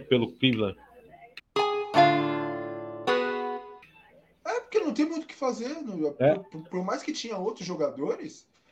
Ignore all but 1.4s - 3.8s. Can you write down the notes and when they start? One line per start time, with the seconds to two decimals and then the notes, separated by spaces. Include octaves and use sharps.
1.56 G#4 G#5
1.94 A2 D3 D4 F4 F5
3.07 B3 F#4 G#4 B4